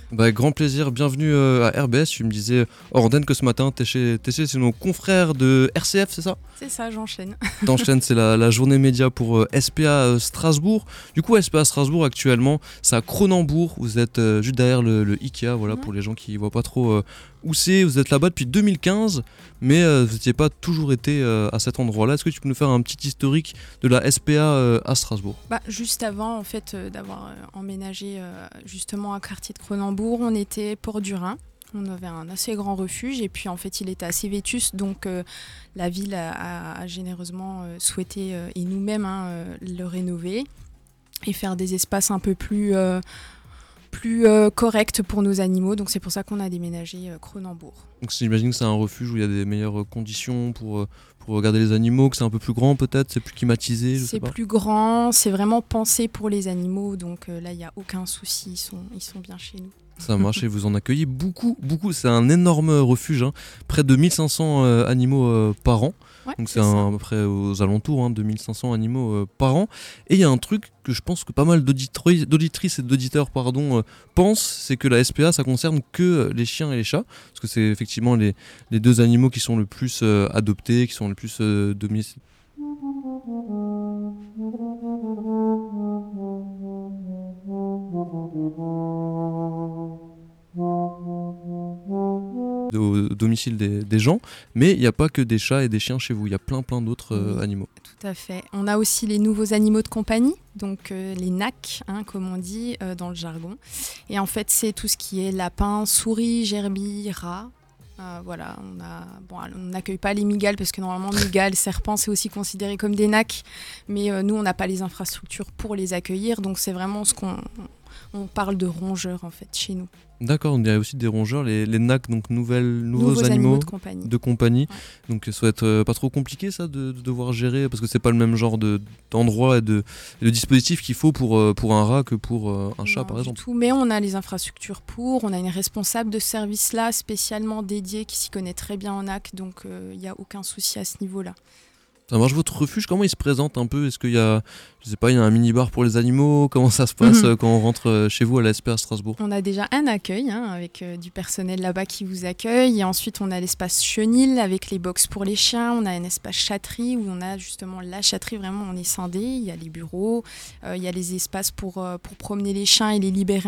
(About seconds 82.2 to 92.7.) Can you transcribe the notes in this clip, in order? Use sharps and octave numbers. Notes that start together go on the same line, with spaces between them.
D4
C#4
C#4
C4
A#3
G#3
A3
B3
A#3
A#3
A3
G#3
A3
G#3
G3
G3
F#3
G3
F3
F3
E3
D#3
E3
F3
F3
F3
G3
B3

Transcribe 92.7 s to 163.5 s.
au domicile des, des gens. Mais il n'y a pas que des chats et des chiens chez vous, il y a plein plein d'autres Oui. animaux. Tout à fait. On a aussi les nouveaux animaux de compagnie, donc les NAC, hein, comme on dit dans le jargon. Et en fait, c'est tout ce qui est lapin, souris, gerbille, rat. Euh, voilà, on n'accueille pas les migales parce que normalement migales, serpents, c'est aussi considéré comme des nacs, mais euh, nous on n'a pas les infrastructures pour les accueillir, donc c'est vraiment ce qu'on on parle de rongeurs en fait chez nous. D'accord, il y a aussi des rongeurs, les, les NAC, donc nouvelles, nouveaux, animaux, animaux, de compagnie. de compagnie. Ouais. Donc ça doit être euh, pas trop compliqué ça de, de devoir gérer, parce que c'est pas le même genre de- d'endroit et de, et de dispositif qu'il faut pour, euh, pour un rat que pour euh, un chat Non, par exemple. tout, mais on a les infrastructures pour, on a une responsable de service là spécialement dédiée qui s'y connaît très bien en AC, donc il n'y a aucun souci à ce niveau-là. Ça marche votre refuge, comment il se présente un peu? Est-ce qu'il y a, je sais pas, il y a un mini-bar pour les animaux? Comment ça se passe euh, quand on rentre euh, chez vous à la SPA à Strasbourg? On a déjà un accueil hein, avec euh, du personnel là-bas qui vous accueille, et ensuite on a l'espace chenil avec les box pour les chiens, on a un espace chatterie où on a justement la chatterie, vraiment on est scindé, il y a les bureaux, euh, il y a les espaces pour, euh, pour promener les chiens et les libérer